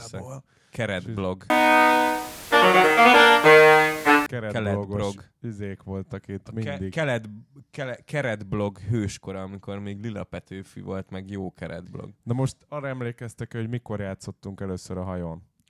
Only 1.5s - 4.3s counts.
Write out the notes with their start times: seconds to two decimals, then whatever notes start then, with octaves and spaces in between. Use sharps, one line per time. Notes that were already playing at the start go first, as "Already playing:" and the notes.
Already playing: B3 D#4
2.52 A#3 D4
2.62 D#3 F#3
2.73 D#3 F#3
2.83 D#3
2.97 A#3
3.05 B3
3.13 A#3 D4
3.44 D#3
4.05 D3